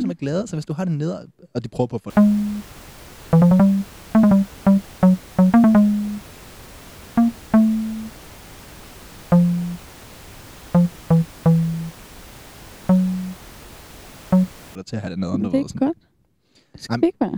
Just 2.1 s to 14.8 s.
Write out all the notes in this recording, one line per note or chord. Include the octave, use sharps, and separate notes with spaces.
G#3
E3
F3
F#3
G3
A3
G#3
G3
G3
F#3
F#3
A#3
A3
G#3
A#3
A3
F3
F3
E3
E3
F#3
F#3